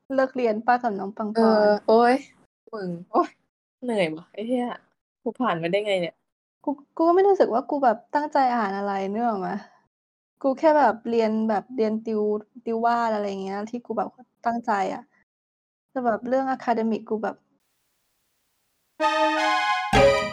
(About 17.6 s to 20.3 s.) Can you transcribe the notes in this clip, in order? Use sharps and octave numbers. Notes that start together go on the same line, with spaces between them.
D#4 D#5 A5
F#5 G#5 C6
C#4 G#4 D#5 G5 B5 D7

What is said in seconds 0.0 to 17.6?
เลิกเรียนป้ากับน้องปังเอปออนโอ้ยมึงโอ้ยเหนื่อยว่ะไอ้เหี้ยกูผ่านมาได้ไงเนี่ยกูกูก็ไม่รู้สึกว่ากูแบบตั้งใจอ่านอะไรเนกอะไหมกูแค่แบบเรียนแบบเรียนติวติววาดอะไรเงี้ย ที่กูแบบตั้งใจอะ แต่แบบเรื่อง academic กูแบบ